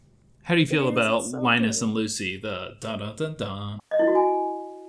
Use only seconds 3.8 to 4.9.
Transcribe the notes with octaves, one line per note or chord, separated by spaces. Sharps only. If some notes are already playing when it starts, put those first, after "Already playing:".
D#5
E4
F#4
G#5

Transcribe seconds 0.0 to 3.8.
How do you feel It is, about so Linus good. and Lucy? The dun dun dun dun.